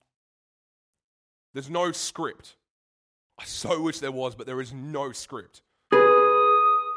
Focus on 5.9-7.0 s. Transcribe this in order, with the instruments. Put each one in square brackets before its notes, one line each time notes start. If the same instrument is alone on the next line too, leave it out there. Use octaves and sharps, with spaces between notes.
[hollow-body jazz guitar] G#4 B4 [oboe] D#6